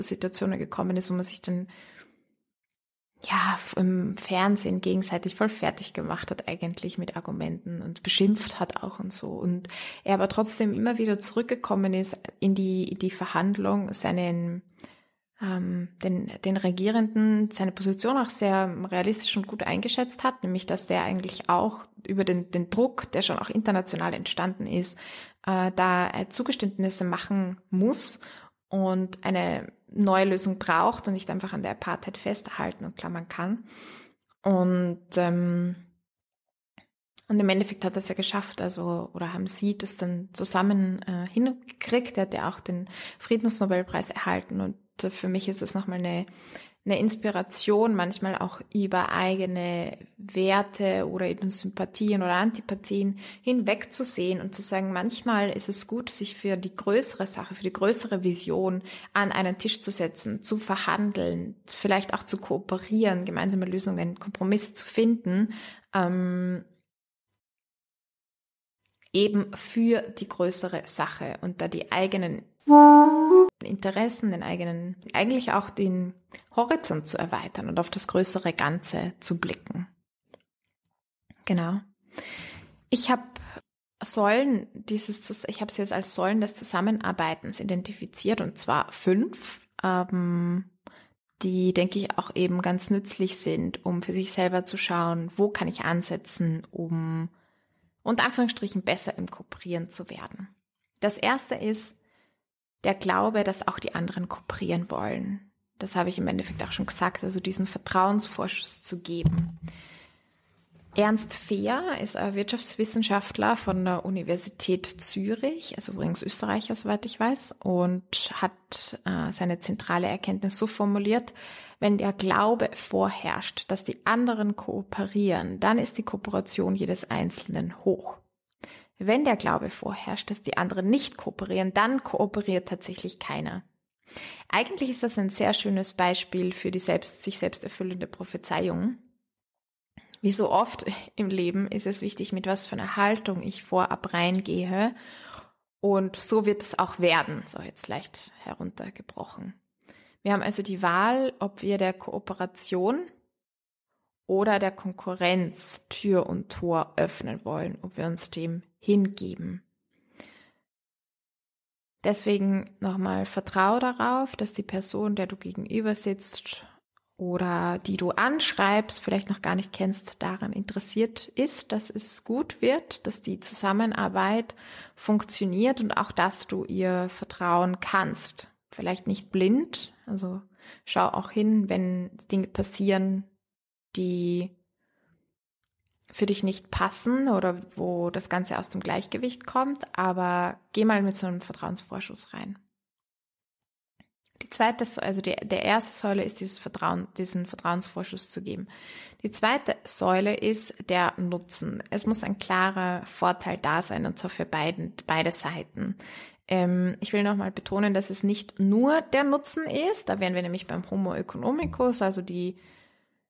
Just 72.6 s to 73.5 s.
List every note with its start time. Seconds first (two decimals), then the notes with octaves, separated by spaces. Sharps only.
72.68 D4
73.04 D#4
73.30 F#4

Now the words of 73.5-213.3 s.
Interessen, den eigenen, eigentlich auch den Horizont zu erweitern und auf das größere Ganze zu blicken. Genau. Ich habe Säulen dieses, ich habe es jetzt als Säulen des Zusammenarbeitens identifiziert und zwar fünf, ähm, die denke ich auch eben ganz nützlich sind, um für sich selber zu schauen, wo kann ich ansetzen, um unter Anführungsstrichen besser im Kooperieren zu werden. Das erste ist der Glaube, dass auch die anderen kooperieren wollen. Das habe ich im Endeffekt auch schon gesagt, also diesen Vertrauensvorschuss zu geben. Ernst Fehr ist ein Wirtschaftswissenschaftler von der Universität Zürich, also übrigens Österreicher, soweit ich weiß, und hat äh, seine zentrale Erkenntnis so formuliert, wenn der Glaube vorherrscht, dass die anderen kooperieren, dann ist die Kooperation jedes Einzelnen hoch. Wenn der Glaube vorherrscht, dass die anderen nicht kooperieren, dann kooperiert tatsächlich keiner. Eigentlich ist das ein sehr schönes Beispiel für die selbst, sich selbst erfüllende Prophezeiung wie so oft im Leben ist es wichtig, mit was für einer Haltung ich vorab reingehe. Und so wird es auch werden, so jetzt leicht heruntergebrochen. Wir haben also die Wahl, ob wir der Kooperation oder der Konkurrenz Tür und Tor öffnen wollen, ob wir uns dem hingeben. Deswegen nochmal vertraue darauf, dass die Person, der du gegenüber sitzt, oder die du anschreibst, vielleicht noch gar nicht kennst, daran interessiert ist, dass es gut wird, dass die Zusammenarbeit funktioniert und auch, dass du ihr vertrauen kannst. Vielleicht nicht blind, also schau auch hin, wenn Dinge passieren, die für dich nicht passen oder wo das Ganze aus dem Gleichgewicht kommt, aber geh mal mit so einem Vertrauensvorschuss rein. Die zweite, also die, der erste Säule ist dieses Vertrauen, diesen Vertrauensvorschuss zu geben. Die zweite Säule ist der Nutzen. Es muss ein klarer Vorteil da sein und zwar für beiden, beide Seiten. Ähm, ich will nochmal betonen, dass es nicht nur der Nutzen ist. Da wären wir nämlich beim Homo economicus, also die